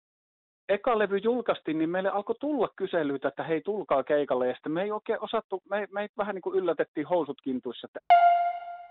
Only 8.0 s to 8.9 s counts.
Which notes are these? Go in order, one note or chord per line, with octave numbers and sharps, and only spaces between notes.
F5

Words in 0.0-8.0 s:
eka levy julkaistiin, niin meille alkoi tulla kyselyitä, että hei, tulkaa keikalle. Ja sitten me ei oikein osattu, me, me vähän niin kuin yllätettiin housut kintuissa, että